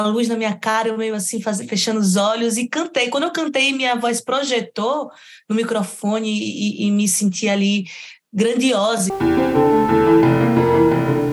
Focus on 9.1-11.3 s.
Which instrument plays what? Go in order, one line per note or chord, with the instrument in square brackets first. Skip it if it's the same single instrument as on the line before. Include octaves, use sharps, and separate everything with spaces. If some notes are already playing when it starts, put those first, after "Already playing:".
Already playing: [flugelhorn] G4
[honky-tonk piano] E2
C4
[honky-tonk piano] D3 [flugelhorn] A4
[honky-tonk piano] A3
E2
E3
F1
A#3
[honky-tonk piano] F2 [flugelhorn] A#4
[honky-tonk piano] E3
F1
D3